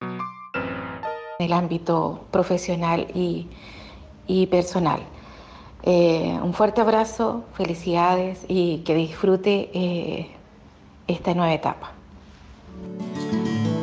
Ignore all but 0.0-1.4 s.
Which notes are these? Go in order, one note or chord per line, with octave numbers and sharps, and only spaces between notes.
B2 F#3
C6 D6
A1 F#2 C4 B4 F6 E7
A#4 D#5 A5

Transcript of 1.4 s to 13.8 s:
el, ámbito profesional y, personal. Eh, un fuerte abrazo, felicidades y que disfrute eh, esta nueva etapa.